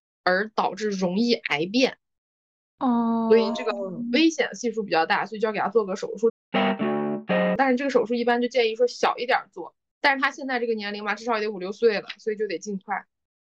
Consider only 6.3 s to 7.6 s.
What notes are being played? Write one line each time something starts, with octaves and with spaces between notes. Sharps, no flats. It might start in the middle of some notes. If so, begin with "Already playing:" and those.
G3 B3 A#4 C#5 E5 G5
D3 A3 F#4
F#3 G#4 C5 D#5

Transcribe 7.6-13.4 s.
但是这个手术一般就建议说小一点做，但是他现在这个年龄嘛，至少也得五六岁了，所以就得尽快。